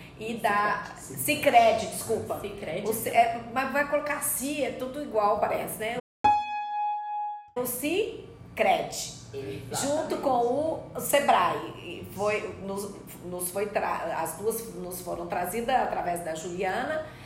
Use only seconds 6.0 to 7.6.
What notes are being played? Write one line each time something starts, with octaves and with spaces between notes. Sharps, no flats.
G#5